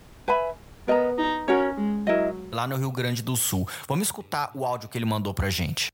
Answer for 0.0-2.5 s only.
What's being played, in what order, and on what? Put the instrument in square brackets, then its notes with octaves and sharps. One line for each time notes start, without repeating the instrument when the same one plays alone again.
[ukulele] B4 E5 G#5 B5
[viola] B3 [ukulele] A#4 D#5 A#5
[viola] D#4
[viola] C#4 [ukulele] F#4 A#4 C#5
[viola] G#3
[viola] F#3 [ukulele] E4 A#4 D#5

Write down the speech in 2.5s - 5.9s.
lá no Rio Grande do Sul. Vamos escutar o áudio que ele mandou pra gente.